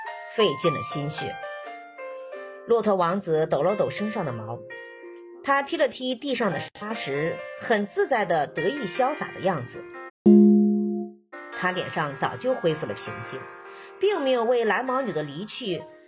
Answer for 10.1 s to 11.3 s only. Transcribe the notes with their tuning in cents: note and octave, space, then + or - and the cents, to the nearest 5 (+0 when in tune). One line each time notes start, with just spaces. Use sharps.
G#3 +0 F4 +5